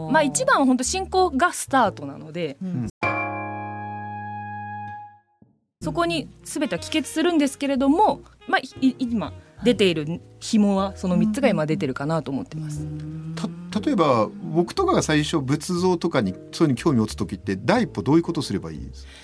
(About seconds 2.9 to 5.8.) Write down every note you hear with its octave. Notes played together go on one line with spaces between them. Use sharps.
G#2 F4 C#5 G#5 D7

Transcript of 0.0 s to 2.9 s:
まあ一番は本当信仰がスタートなので、うん。